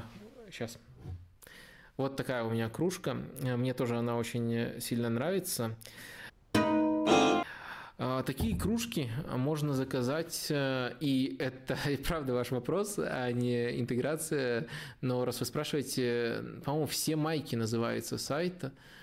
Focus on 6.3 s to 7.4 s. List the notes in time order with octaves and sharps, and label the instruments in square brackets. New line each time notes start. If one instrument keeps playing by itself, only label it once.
[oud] D#4 B4
[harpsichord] G#2 D3 C4 [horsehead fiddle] F4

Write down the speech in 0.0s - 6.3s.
Сейчас. Вот такая у меня кружка. Мне тоже она очень сильно нравится.